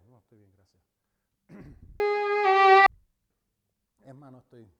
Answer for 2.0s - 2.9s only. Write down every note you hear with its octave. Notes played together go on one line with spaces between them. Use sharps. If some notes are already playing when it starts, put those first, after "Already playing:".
Already playing: G#4
G4